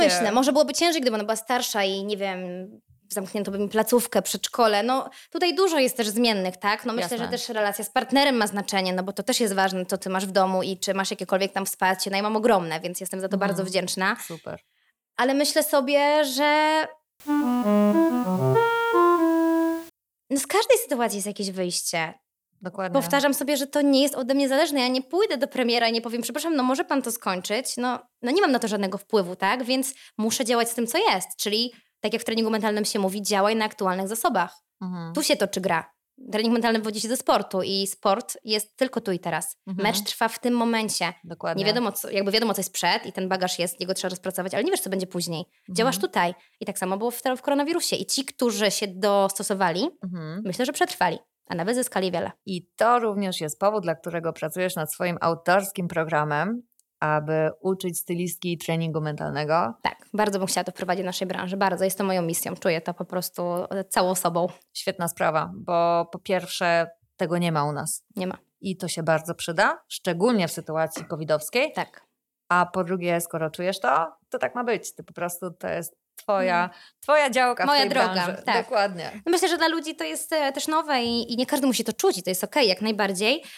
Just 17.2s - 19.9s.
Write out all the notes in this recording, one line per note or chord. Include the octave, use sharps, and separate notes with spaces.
D4
B3
G#3
E4
B3
F#3
C3
A#4
F4
E4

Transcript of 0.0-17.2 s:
Tak myślę. Może byłoby ciężej, gdyby ona była starsza i nie wiem, zamknięto by mi placówkę, przedszkole. No tutaj dużo jest też zmiennych, tak? No myślę, Jasne. że też relacja z partnerem ma znaczenie, no bo to też jest ważne, co ty masz w domu i czy masz jakiekolwiek tam wsparcie. No i mam ogromne, więc jestem za to mhm. bardzo wdzięczna. Super. Ale myślę sobie, że